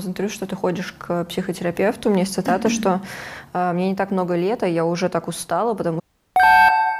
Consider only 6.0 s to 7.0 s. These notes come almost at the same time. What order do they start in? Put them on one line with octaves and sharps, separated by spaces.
F#5 G6 A5